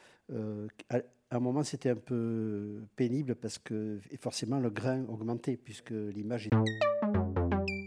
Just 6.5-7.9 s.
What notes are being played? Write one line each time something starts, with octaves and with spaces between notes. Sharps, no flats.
A2
A#6
D5
G#3
F#2
F2
G3
D7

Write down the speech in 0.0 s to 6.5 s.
Euh, à un moment, c'était un peu pénible parce que forcément le grain augmentait puisque l'image est